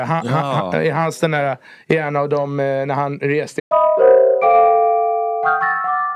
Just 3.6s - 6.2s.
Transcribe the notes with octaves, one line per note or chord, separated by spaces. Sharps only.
D#5 E5 B5 D#6
G4 A#4 C5 C#5 F#5
A4 F5 G5 D6 D7
F#5 G5 C#6 D#6 F6 G6
C#6 E6 A6 A#6
F#5 D6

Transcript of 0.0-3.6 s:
Han, Ja. Han, han, i hans den där, i en av dem eh, när han reste